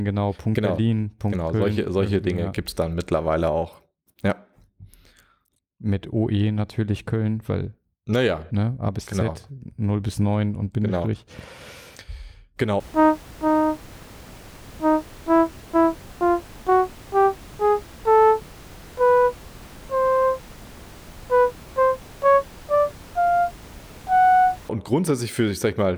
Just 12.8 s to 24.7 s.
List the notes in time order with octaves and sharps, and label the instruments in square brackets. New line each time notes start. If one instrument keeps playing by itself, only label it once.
[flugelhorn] D#4
D#4
D#4
E4
E4
F4
F#4
G4
G#4
A4
B4
C5
B4
C5
C#5
D5
F5
F#5